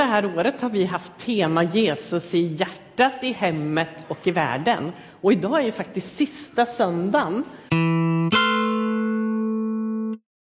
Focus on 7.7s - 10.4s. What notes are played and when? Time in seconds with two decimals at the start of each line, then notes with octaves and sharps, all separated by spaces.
7.72 E3
8.32 A3 A4 B4 C6 F6